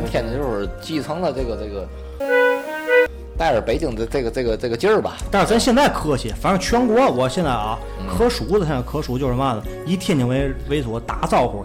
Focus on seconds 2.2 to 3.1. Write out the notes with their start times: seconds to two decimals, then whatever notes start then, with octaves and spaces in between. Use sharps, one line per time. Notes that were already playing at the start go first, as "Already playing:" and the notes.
Already playing: C#4
2.29 B4
2.64 D#4
2.89 B4